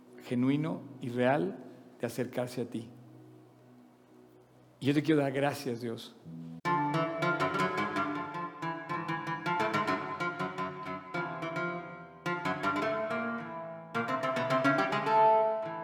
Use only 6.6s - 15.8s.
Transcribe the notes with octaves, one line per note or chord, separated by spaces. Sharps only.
G2 D3 F3
E3
F3
F#2 F#3
G3
F#2 F#3
G#2 G#3
G2 G3
F3
F3
E3
G#2 E3 F3
E3
E3
F3
A2 A3
G#2 G#3
F#2 F#3
F3
F#2 F#3
F#2 F#3
F#2 F#3
E2 C3 E3 F3
E3
F3
F3
F#2 F#3
G2 G3
G#3
A2 A3
A#2 A#3
A2 E3
A#2 A#3
C3 C4
C3 C4
B2 B3
C3 C4
C#3 C#4
G3 G4
G#3 G#4
A3 A4
A2 E3